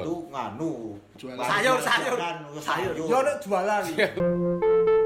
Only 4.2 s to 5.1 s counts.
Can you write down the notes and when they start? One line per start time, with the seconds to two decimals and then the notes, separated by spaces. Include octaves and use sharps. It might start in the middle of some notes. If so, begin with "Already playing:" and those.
Already playing: F3 C5
4.62 A4
4.87 A4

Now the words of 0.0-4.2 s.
Itu nganu. Jualan. Sayur, sayur. Sayur. Dia ada jualan.